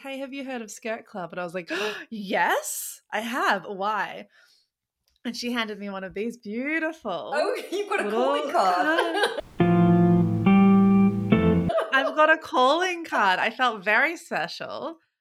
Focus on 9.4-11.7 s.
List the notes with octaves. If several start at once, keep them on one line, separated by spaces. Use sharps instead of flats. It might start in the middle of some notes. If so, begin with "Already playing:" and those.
A2 E3 F3 F4
G3 G4
F2 C3 E3 A3 A4